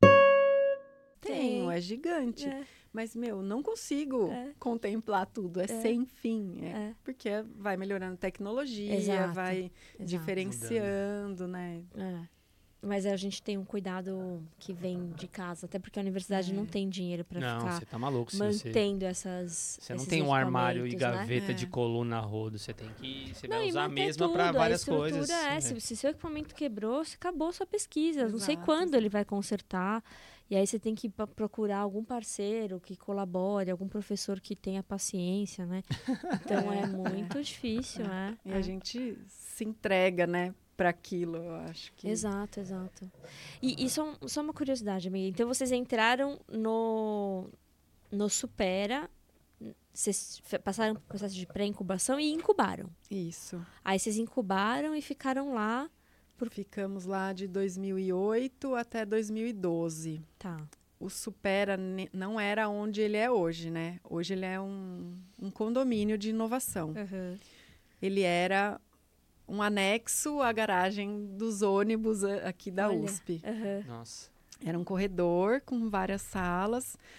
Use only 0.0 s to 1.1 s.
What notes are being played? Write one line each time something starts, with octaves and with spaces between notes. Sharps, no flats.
C#5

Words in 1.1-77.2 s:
Tem. Tenho, é gigante. É, Mas, meu, não consigo É. contemplar tudo. É, sem fim. É, É. Porque vai melhorando a tecnologia, Exato, vai exato. diferenciando, né? É. Mas a gente tem um cuidado que vem de casa, até porque a universidade É. não tem dinheiro para Não, ficar você tá maluco. Se você, mantendo essas. você não tem um armário e né? gaveta É. de coluna a rodo. Você tem que. Você Não, vai e usar a mesma para a várias estrutura coisas. É, É. Se, se seu equipamento quebrou, você acabou a sua pesquisa. Não sei Exato, quando exato. ele vai consertar. E aí você tem que procurar algum parceiro que colabore, algum professor que tenha paciência, né? Então é, muito difícil, né? E É. a gente se entrega, né, para aquilo, eu acho que. Exato, exato. E, e só, só uma curiosidade, amiga. Então vocês entraram no, no Supera, vocês passaram por processo de pré-incubação e incubaram. Isso. Aí vocês incubaram e ficaram lá. Ficamos lá de 2008 até 2012. Tá. O Supera não era onde ele é hoje, né? Hoje ele é um, um condomínio de inovação. Ele era um anexo à garagem dos ônibus a- aqui da Olha. USP. Aham. Nossa. Era um corredor com várias salas.